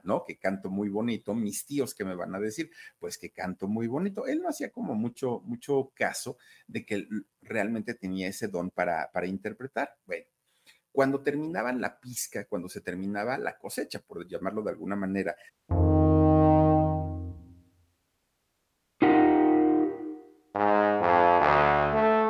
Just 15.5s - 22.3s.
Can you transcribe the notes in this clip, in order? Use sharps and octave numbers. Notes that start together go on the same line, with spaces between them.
F2 D#3
D#4 F4 G4 A#4 F#5
G#2
F2
D2
A3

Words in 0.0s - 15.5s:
¿No? Que canto muy bonito. Mis tíos, ¿qué me van a decir? Pues que canto muy bonito. Él no hacía como mucho, mucho caso de que realmente tenía ese don para, para interpretar. Bueno, cuando terminaban la pizca, cuando se terminaba la cosecha, por llamarlo de alguna manera,